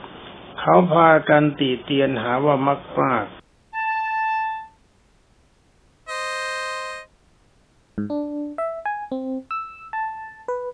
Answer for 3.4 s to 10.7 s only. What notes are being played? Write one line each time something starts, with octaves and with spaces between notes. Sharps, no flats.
A5
C5 D#5
G#2
D4
E5
G#5
C4
E6
A5
B4